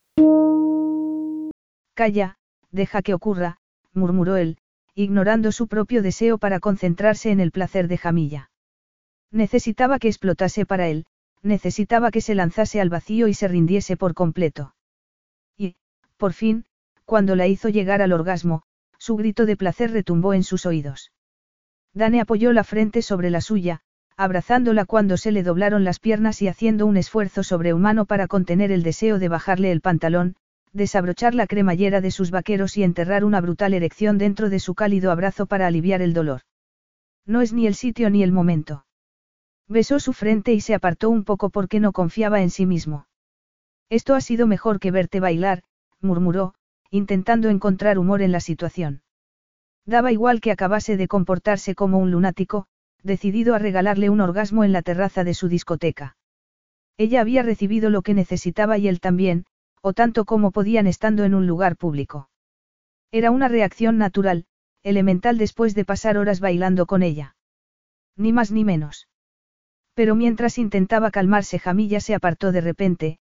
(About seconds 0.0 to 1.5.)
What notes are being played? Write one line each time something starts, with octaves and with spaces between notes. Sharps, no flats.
D#4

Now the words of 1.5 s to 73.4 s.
Calla, deja que ocurra, murmuró él, ignorando su propio deseo para concentrarse en el placer de Jamilla. Necesitaba que explotase para él, necesitaba que se lanzase al vacío y se rindiese por completo. Y, por fin, cuando la hizo llegar al orgasmo, su grito de placer retumbó en sus oídos. Dane apoyó la frente sobre la suya, abrazándola cuando se le doblaron las piernas y haciendo un esfuerzo sobrehumano para contener el deseo de bajarle el pantalón, desabrochar la cremallera de sus vaqueros y enterrar una brutal erección dentro de su cálido abrazo para aliviar el dolor. No es ni el sitio ni el momento. Besó su frente y se apartó un poco porque no confiaba en sí mismo. Esto ha sido mejor que verte bailar, murmuró, intentando encontrar humor en la situación. Daba igual que acabase de comportarse como un lunático, decidido a regalarle un orgasmo en la terraza de su discoteca. Ella había recibido lo que necesitaba y él también, o tanto como podían estando en un lugar público. Era una reacción natural, elemental después de pasar horas bailando con ella. Ni más ni menos. Pero mientras intentaba calmarse Jamilla se apartó de repente,